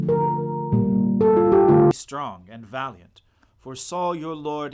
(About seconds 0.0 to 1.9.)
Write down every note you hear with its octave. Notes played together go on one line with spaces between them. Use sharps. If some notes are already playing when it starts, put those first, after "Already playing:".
Already playing: D3 F3 A3
A#4
A#2 G3 A#3
A4
F4
G4
D3 A3 F4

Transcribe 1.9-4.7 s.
strong and valiant, for Saul your Lord